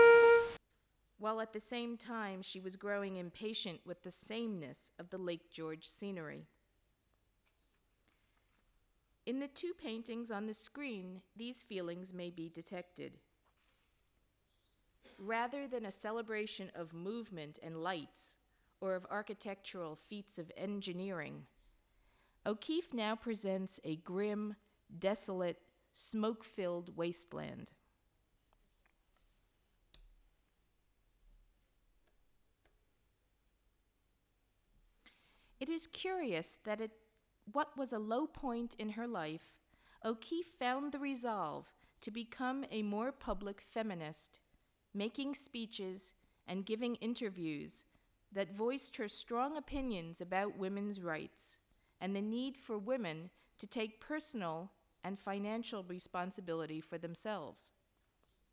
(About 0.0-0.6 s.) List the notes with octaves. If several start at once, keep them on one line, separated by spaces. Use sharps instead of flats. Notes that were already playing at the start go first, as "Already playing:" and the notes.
Already playing: A#4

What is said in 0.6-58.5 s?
while at the same time she was growing impatient with the sameness of the Lake George scenery. In the two paintings on the screen, these feelings may be detected. Rather than a celebration of movement and lights or of architectural feats of engineering, O'Keeffe now presents a grim, desolate, smoke filled wasteland. It is curious that at what was a low point in her life, O'Keeffe found the resolve to become a more public feminist, making speeches and giving interviews that voiced her strong opinions about women's rights and the need for women to take personal and financial responsibility for themselves.